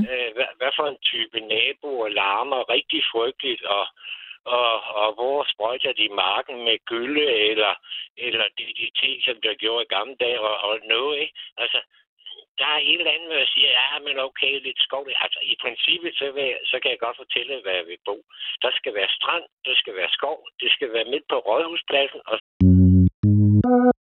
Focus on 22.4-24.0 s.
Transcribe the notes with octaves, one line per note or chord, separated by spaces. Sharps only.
F#2
G#2
B3